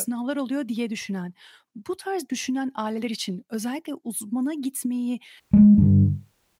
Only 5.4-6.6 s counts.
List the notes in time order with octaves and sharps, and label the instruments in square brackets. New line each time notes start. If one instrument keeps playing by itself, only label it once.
[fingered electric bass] G#3
G2 D3